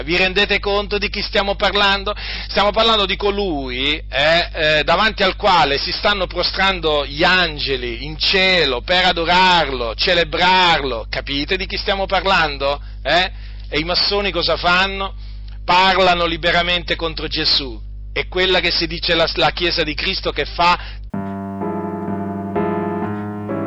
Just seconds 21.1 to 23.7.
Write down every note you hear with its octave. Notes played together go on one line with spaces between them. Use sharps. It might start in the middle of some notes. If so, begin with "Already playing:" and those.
G2
F3 G#3 E4
G2
F3 G#3 E4
G#2
E3 G3 C#4 E4